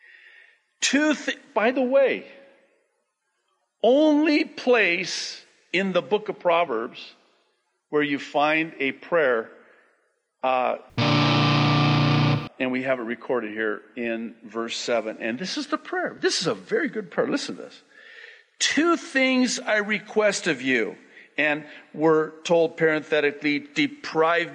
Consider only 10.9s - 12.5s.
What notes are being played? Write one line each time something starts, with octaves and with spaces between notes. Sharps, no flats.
A#2 D3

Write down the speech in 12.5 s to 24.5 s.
and we have it recorded here in verse 7. And this is the prayer. This is a very good prayer. Listen to this. Two things I request of you and we're told parenthetically, deprive